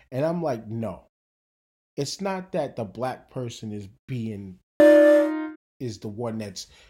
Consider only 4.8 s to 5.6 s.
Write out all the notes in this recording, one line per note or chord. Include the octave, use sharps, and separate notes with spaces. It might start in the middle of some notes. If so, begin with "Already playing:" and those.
Already playing: D#4 F4 D5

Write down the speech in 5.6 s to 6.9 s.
is the one that's